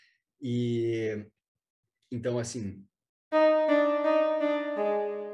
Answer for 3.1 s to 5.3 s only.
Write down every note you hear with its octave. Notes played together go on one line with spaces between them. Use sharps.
D#4
D4
D#4
D4
G#3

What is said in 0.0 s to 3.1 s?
E então, assim,